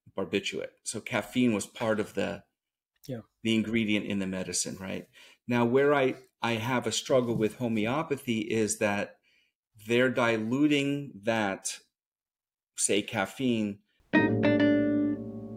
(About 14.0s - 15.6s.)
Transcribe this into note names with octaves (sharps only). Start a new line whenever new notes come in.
A#1 A2 G3 D#4
D4
D4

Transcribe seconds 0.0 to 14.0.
barbiturate. So caffeine was part of the yeah. the ingredient in the medicine, right? Now, where I I have a struggle with homeopathy is that they're diluting that, say, caffeine